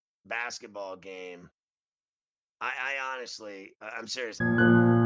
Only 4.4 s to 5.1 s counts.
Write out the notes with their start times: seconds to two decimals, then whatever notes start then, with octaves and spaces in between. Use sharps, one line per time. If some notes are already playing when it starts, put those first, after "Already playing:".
Already playing: A#2 F3 G#6
4.58 A#2 F3 F#6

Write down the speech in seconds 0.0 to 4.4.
basketball game, I, I, honestly, I'm serious.